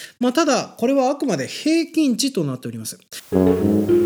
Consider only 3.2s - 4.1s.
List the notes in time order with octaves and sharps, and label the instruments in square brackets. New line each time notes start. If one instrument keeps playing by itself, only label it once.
[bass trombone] F#2 [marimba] G#4
[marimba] A4
[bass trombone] G#2
[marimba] F4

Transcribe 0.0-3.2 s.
まあ、ただ、これはあくまで平均値となっております。